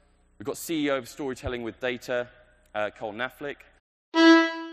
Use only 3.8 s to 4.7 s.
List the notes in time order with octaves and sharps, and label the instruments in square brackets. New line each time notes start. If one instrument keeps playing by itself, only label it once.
[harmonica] E4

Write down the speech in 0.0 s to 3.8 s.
We've got CEO of Storytelling with Data, uh, Cole Knaflic,